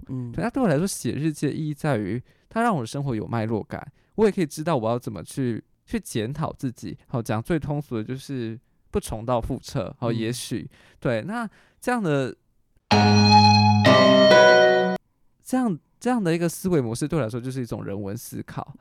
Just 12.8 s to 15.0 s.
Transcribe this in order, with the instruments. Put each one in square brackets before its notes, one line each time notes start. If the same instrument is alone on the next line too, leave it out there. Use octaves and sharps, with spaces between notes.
[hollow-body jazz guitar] G#2 [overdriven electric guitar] G#5
[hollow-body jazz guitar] C3 G3 [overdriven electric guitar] D#5
[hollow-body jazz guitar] F#3 B4